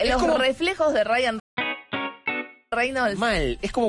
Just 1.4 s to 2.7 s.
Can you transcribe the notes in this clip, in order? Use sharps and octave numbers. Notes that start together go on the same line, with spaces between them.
B3 D#4 G#4 C#5
G#3 C#4 F#4 A#4 C#5
B3 D4 F#4 A4